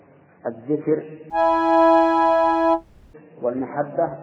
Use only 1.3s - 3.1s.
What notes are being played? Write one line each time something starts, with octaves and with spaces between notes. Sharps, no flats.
E4 G#5